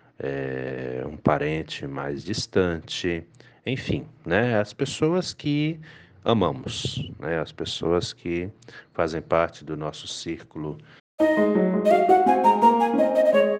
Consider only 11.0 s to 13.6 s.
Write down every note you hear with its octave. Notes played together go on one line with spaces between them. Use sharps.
D#4 D#5
G#3
F#3
G#3
D#5
F#4 F5
F#4 F#5
C4 G#5
G#3 A#5
A#3 A#5
G#5
C#4
C4 D#5
D#5
D#5
G#3 C#5